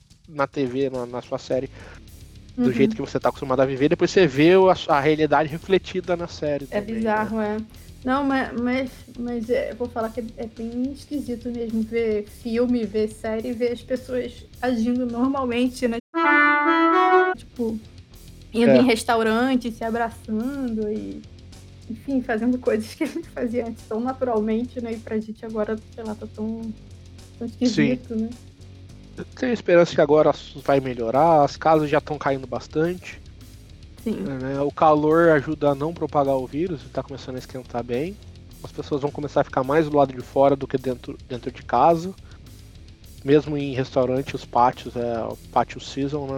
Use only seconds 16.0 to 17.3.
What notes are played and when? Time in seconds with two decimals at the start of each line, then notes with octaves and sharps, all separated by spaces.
16.15 E4
16.24 D4
16.65 E4
16.92 F#4
17.10 F#4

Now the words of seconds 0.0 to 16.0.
na TV, na, na sua série, do uhum. jeito que você tá acostumado a viver, depois você vê a, a realidade refletida na série. É também, bizarro, né? é. Não, mas, mas, mas é, vou falar que é, é, bem esquisito mesmo ver filme, ver série, ver as pessoas agindo normalmente, né?